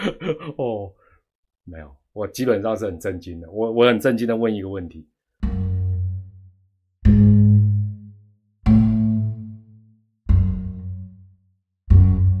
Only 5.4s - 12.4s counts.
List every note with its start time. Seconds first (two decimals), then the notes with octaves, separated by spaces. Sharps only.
5.43 F#2
7.05 G#2
8.66 A2
10.29 F#2
11.90 F#2